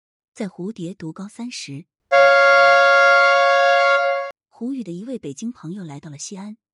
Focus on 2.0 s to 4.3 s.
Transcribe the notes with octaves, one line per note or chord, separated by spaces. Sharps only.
C#5 F5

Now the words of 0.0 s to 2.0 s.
在蝴蝶读高三时，